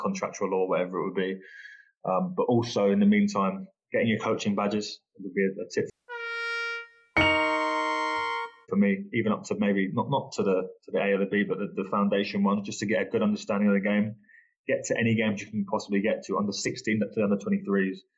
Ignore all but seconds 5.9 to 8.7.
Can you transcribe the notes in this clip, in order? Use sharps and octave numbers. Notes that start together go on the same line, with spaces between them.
A#4
D#4 A#4 C6 C#6 C#7 F7